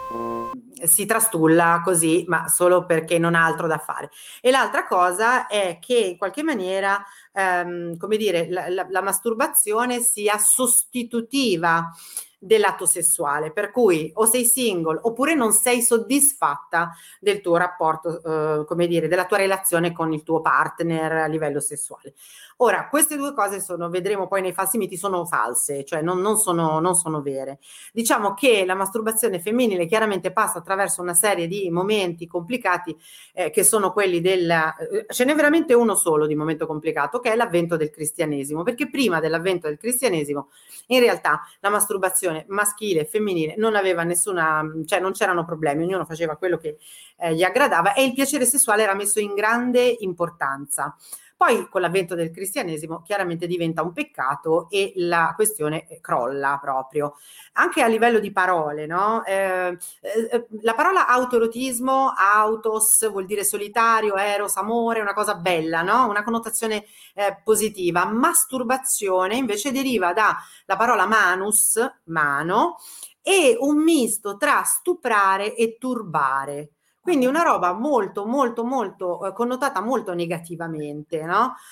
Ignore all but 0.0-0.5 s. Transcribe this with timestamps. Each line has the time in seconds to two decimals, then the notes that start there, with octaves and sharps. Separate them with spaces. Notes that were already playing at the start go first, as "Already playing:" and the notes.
Already playing: C5
0.10 A#2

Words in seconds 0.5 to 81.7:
si, trastulla così, ma solo perché non ha altro da fare. E l'altra cosa è che in qualche maniera, ehm, come dire, la, la, la masturbazione sia sostitutiva dell'atto sessuale, per cui o sei single oppure non sei soddisfatta del tuo rapporto, eh, come dire, della tua relazione con il tuo partner a livello sessuale. Ora, queste due cose sono, vedremo poi nei falsi miti, sono false, cioè non, non, sono, non sono vere. Diciamo che la masturbazione femminile chiaramente passa attraverso una serie di momenti complicati eh, che sono quelli del... Eh, ce n'è veramente uno solo di momento complicato, che è l'avvento del cristianesimo, perché prima dell'avvento del cristianesimo in realtà la masturbazione maschile e femminile non aveva nessuna, cioè non c'erano problemi, ognuno faceva quello che eh, gli aggradava e il piacere sessuale era messo in grande importanza. Poi con l'avvento del cristianesimo chiaramente diventa un peccato e la questione crolla proprio. Anche a livello di parole, no? Eh, eh, la parola autoerotismo, autos vuol dire solitario, eros, amore, una cosa bella, no? Una connotazione eh, positiva. Masturbazione invece deriva dalla parola manus, mano, e un misto tra stuprare e turbare. Quindi una roba molto, molto, molto eh, connotata molto negativamente, no?